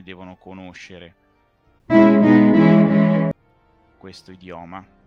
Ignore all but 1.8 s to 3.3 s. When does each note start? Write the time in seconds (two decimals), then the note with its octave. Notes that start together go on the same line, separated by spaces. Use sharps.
1.90 B2 G#3 C#4 E4
2.23 B2 G#3 B3 D#4
2.55 E3 G#3 C#4 E4
2.88 E3 G#3 C#4